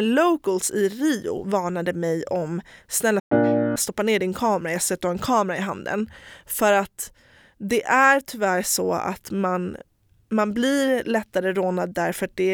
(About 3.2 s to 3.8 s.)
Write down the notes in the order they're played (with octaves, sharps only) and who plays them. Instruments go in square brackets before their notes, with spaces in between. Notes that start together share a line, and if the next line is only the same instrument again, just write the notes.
[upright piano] A#2 D4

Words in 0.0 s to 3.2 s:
locals i Rio varnade mig om snälla